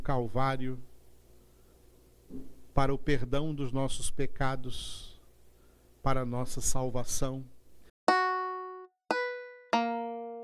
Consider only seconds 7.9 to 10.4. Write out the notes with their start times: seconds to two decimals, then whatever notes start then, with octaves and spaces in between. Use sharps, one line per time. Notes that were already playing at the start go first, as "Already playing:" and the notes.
8.08 F#4
9.11 B4
9.73 A#3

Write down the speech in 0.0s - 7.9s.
Calvário, para o perdão dos nossos pecados, para a nossa salvação,